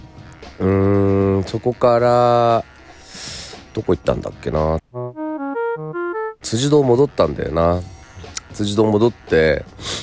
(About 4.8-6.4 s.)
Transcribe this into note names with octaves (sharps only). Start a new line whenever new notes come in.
B2
D#4
C#4
A#4
D#3
F4
A4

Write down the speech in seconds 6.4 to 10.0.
辻堂戻ったんだよな。辻堂戻って